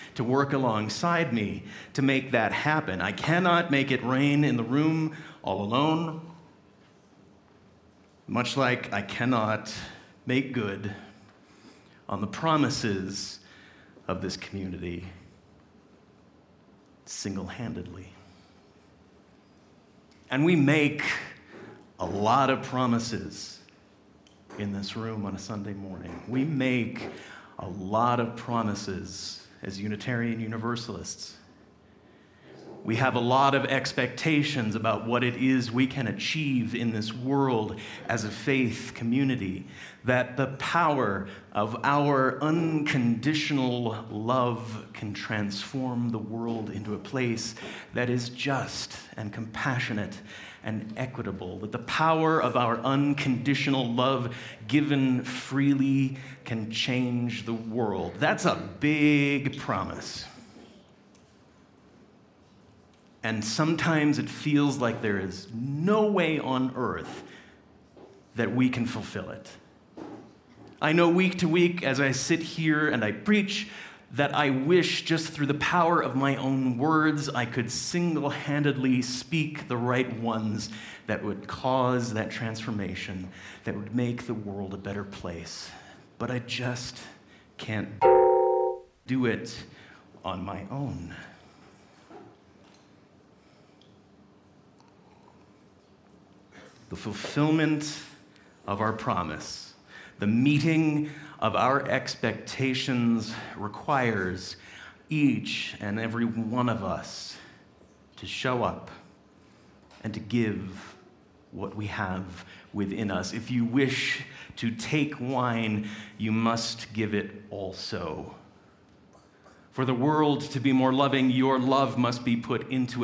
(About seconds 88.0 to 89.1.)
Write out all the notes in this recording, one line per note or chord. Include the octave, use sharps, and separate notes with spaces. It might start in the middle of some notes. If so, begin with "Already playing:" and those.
F#4 A4 B4 C5 G5 A#5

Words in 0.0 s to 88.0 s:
to work alongside me to make that happen. I cannot make it rain in the room all alone much like I cannot make good on the promises of this community single handedly. And we make a lot of promises in this room on a Sunday morning. We make a lot of promises as Unitarian Universalists. We have a lot of expectations about what it is we can achieve in this world as a faith community. That the power of our unconditional love can transform the world into a place that is just and compassionate and equitable. That the power of our unconditional love given freely can change the world. That's a big promise. And sometimes it feels like there is no way on earth that we can fulfill it. I know week to week as I sit here and I preach that I wish just through the power of my own words I could single handedly speak the right ones that would cause that transformation, that would make the world a better place. But I just can't